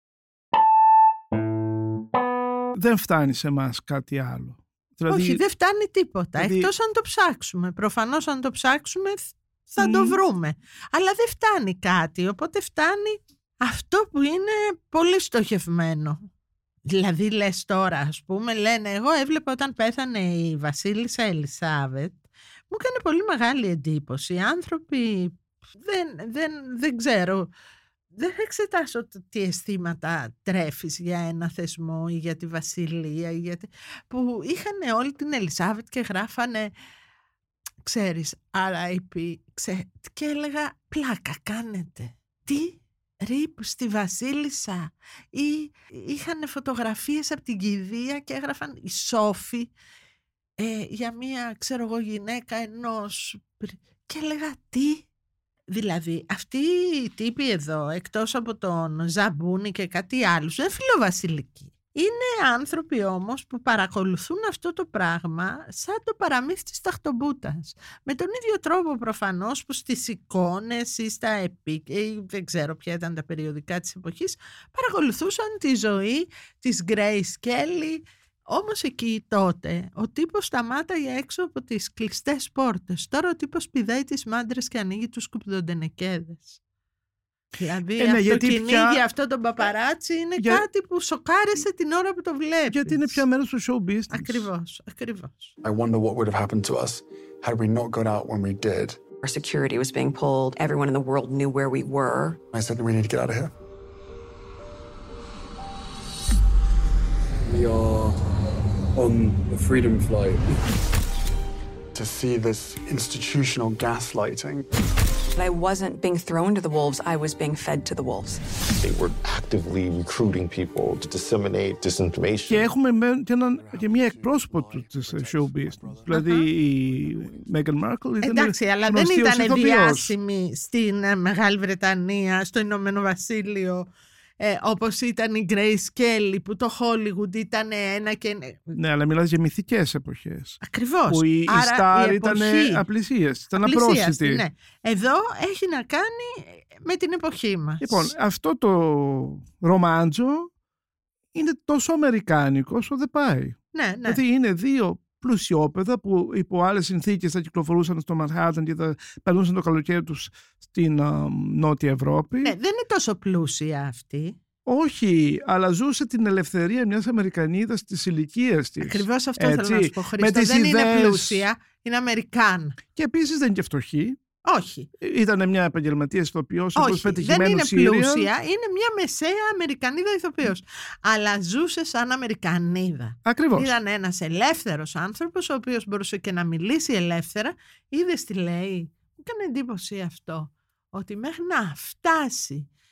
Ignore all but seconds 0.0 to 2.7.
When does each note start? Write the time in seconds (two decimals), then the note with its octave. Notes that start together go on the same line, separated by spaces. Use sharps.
0.53 A5
1.32 A2
2.14 B3